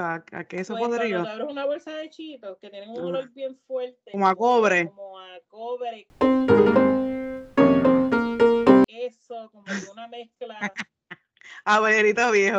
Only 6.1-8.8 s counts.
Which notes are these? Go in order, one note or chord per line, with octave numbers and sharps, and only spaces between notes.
C4 C5
G#2 D#3 G3 A#4
G#4
A#3 A#4
C4 C5
F2 C3 D#3 A#3 C#4 C#5
C4 C5
A#3 A#4
A#3 A#4
C3 G3 C4 C5